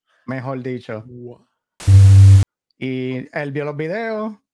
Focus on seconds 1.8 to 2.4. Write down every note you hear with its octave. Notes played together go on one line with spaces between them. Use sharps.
G2